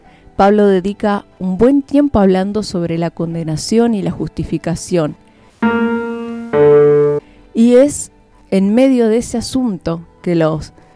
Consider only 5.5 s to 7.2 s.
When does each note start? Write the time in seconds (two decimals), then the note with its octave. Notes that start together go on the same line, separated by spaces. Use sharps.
5.62 A#3
6.53 D3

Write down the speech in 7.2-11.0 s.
y es en medio de ese asunto que los